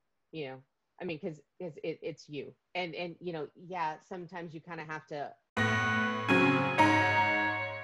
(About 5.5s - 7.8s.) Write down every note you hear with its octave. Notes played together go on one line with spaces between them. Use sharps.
A2 B3 A#6
C#3 F#3 C4 G#5
G#2 D#4 C#5 A#5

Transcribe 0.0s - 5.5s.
You know, I mean, cause it's, it, it's you and, and, you know, yeah, sometimes you kind of have to